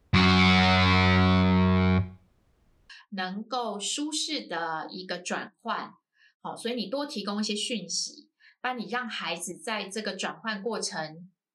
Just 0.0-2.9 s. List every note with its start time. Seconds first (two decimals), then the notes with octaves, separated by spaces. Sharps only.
0.14 F#2 F#4